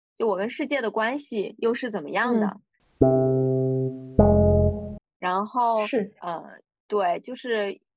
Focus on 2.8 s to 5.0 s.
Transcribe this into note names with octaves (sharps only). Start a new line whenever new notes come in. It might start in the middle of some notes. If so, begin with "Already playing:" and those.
C3
F1 G#3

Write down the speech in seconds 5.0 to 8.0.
然后是呃，对，就是